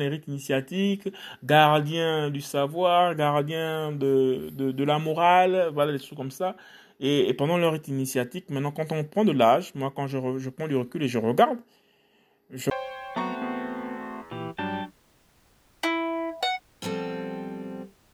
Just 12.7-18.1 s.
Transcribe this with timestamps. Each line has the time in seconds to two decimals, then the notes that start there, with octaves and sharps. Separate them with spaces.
12.71 C5 C#5 G5
13.16 F#3 A3 B3 C4 F#4 A#5 C#6
13.42 E2 B3
14.31 A#2 E3 G4
14.58 G2 F#3 G3 D4 G5 A5
15.83 E4
16.43 F#5
16.82 B2 F3 G3 C4 A4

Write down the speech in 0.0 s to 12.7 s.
les rites initiatiques, gardiens du savoir, gardiens de, de, la morale, voilà, des choses comme ça. Et, pendant leur initiatique, maintenant, quand on prend de l'âge, moi, quand je, je prends du recul et je regarde, je